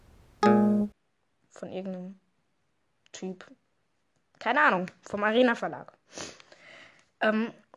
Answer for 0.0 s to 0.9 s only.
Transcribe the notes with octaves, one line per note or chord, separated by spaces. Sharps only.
A#2 G#3 G#4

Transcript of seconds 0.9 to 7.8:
von irgendeinem Typ. Keine Ahnung, vom Arena Verlag. Ähm,